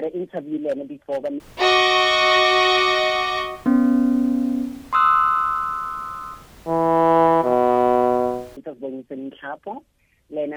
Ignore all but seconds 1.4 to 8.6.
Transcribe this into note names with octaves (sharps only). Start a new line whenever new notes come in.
F#4 D#5 C#6 D6
B3 C#4
C6 D#6 E6 F#6
E3
B2